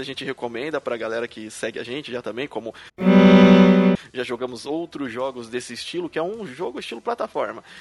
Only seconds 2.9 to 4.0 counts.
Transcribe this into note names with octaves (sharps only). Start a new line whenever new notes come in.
F#3 G3 B3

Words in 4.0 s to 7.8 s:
já jogamos outros jogos desse estilo, que é um jogo estilo plataforma.